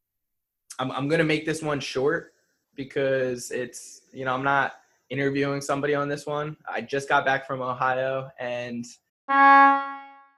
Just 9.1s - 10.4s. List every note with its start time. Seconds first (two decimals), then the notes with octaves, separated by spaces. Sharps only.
9.29 C#4